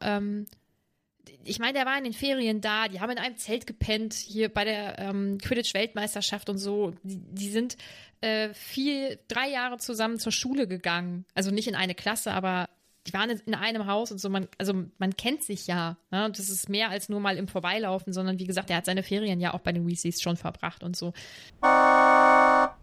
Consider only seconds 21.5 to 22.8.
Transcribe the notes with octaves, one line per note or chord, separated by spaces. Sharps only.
C4 D#4 D5 F#5 C#6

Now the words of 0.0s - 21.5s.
ähm, ich meine, der war in den Ferien da, die haben in einem Zelt gepennt, hier bei der ähm, Quidditch-Weltmeisterschaft und so. Die, die sind äh, viel, drei Jahre zusammen zur Schule gegangen. Also nicht in eine Klasse, aber die waren in einem Haus und so. Man, also man kennt sich ja. Ne? Und das ist mehr als nur mal im Vorbeilaufen, sondern wie gesagt, er hat seine Ferien ja auch bei den Weasleys schon verbracht und so.